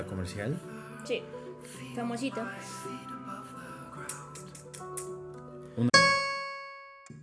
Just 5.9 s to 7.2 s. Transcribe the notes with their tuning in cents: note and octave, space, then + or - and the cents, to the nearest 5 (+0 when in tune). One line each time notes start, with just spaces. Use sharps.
C#5 -5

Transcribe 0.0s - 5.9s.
comercial? Sí. Ground. ¿Un